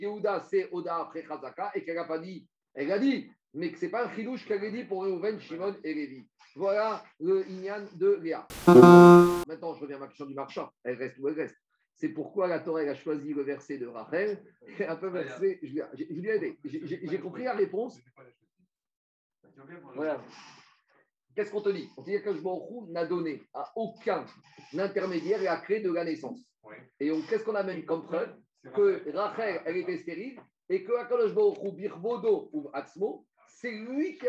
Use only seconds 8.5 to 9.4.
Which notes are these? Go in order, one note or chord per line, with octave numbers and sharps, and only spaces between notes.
F3
B2
F3